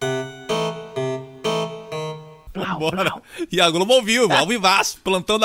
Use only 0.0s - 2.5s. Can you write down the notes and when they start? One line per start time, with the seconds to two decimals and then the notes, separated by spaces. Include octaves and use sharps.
0.02 C3 F#5
0.49 E3 A3 D#4
0.96 C3
1.45 E3 A3 D#4
1.92 D#3